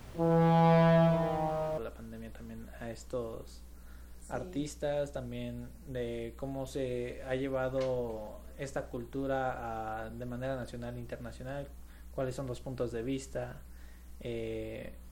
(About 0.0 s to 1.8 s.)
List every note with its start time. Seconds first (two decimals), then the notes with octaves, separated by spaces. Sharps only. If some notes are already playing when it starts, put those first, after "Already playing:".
0.16 E3
1.08 D#3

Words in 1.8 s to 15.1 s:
la pandemia también a estos artistas, también de cómo se ha llevado esta cultura de manera nacional e internacional, cuáles son los puntos de vista. Eh,